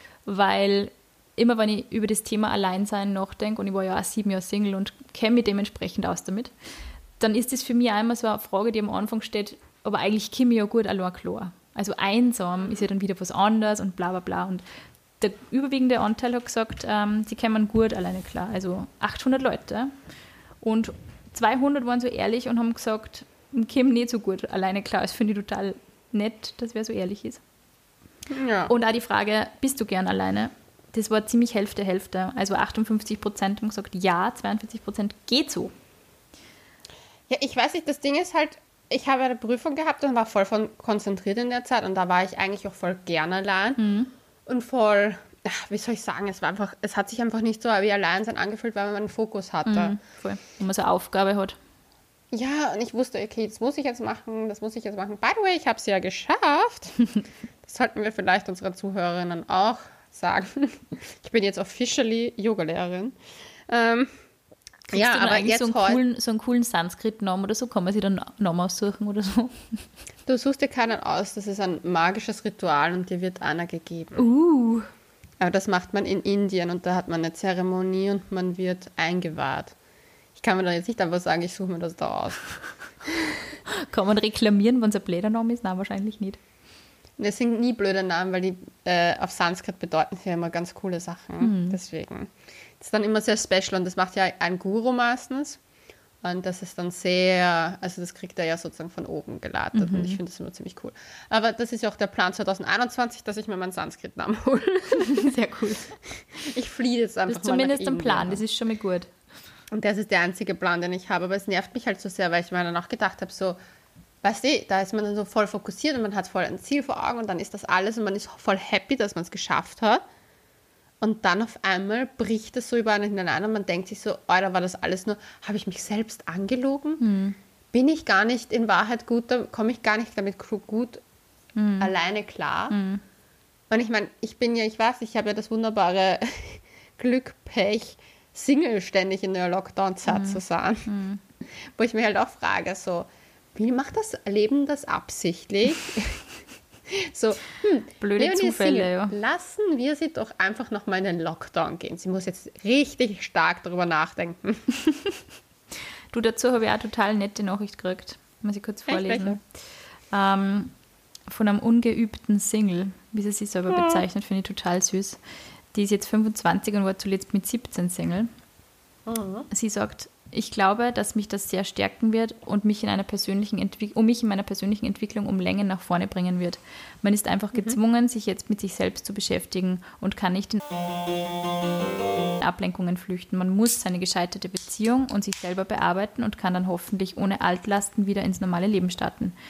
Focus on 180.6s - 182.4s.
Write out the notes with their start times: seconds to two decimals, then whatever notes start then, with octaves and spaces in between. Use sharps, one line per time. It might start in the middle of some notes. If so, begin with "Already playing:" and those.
Already playing: D4
180.71 F3
180.88 F3
181.07 F3 F4
181.25 F3
181.43 F3 F4
181.62 F3 D4
181.80 G2 C4
181.99 G2 A#3
182.16 F3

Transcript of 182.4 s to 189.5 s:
Ablenkungen flüchten. Man muss seine gescheiterte Beziehung und sich selber bearbeiten und kann dann hoffentlich ohne Altlasten wieder ins normale Leben starten.